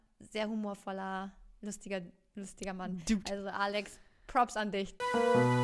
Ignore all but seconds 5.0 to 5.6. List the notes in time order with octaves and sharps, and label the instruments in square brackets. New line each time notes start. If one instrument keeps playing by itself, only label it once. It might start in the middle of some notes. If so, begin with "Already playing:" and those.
Already playing: [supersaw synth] B4 B5
[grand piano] A#3
B2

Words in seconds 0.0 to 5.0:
sehr humorvoller, lustiger, lustiger Mann. Dude. Also Alex, Props an dich.